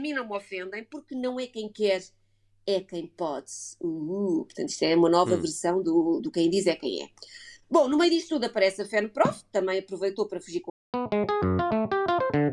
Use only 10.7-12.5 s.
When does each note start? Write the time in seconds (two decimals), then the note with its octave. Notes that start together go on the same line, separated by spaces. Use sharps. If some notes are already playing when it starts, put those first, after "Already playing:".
10.94 B3
11.12 G#3
11.29 G#4
11.43 F#2
11.59 F4
11.72 A3
11.92 G4
12.08 F4
12.20 C5
12.34 D3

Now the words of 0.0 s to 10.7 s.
mim não me ofendem, porque não é quem quer, é quem pode. Uh, portanto, isto é uma nova hum. versão do, do quem diz é quem é. Bom, no meio disto tudo aparece a FENPROF, também aproveitou para fugir com